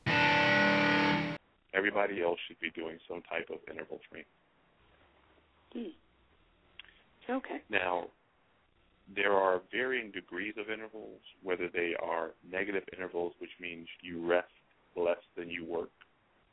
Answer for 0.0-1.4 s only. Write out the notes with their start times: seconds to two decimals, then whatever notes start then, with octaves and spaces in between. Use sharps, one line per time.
0.08 E3 D4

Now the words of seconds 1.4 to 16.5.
Everybody else should be doing some type of interval training. Hmm. Okay. Now, there are varying degrees of intervals, whether they are negative intervals, which means you rest less than you work,